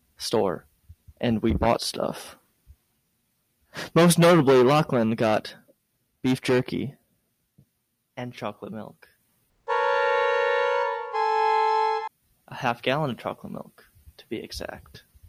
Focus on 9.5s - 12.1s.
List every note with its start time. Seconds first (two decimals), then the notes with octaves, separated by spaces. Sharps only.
9.69 A#4 B4 C#5 A5
11.13 A4 G#5 C6